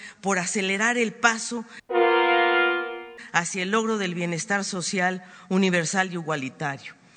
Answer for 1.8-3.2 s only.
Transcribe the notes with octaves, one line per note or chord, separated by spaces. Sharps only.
A#3 B3 F4 A#4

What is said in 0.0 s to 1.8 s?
por acelerar el paso